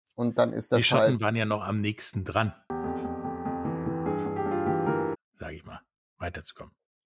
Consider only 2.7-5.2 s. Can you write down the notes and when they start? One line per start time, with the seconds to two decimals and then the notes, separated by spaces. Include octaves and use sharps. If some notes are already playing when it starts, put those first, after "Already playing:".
Already playing: E2 G4
2.84 F2
3.04 F2
3.24 F2
3.45 F2
3.65 E3
3.86 E3
4.06 G2 G#4
4.26 G2
4.36 G4
4.46 G2
4.51 F4
4.66 E3 G4
4.86 E3 A#4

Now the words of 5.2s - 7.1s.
sage ich mal, weiterzukommen.